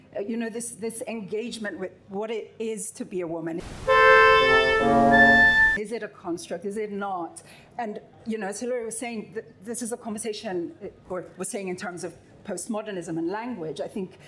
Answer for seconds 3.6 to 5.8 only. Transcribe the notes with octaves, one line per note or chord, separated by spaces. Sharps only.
A4 C5
C3
A2 C#3 A#3
A5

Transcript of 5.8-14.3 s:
Is it a construct? Is it not? And, you know, as Hilary was saying, this is a conversation, uh, or was saying in terms of postmodernism and language. I think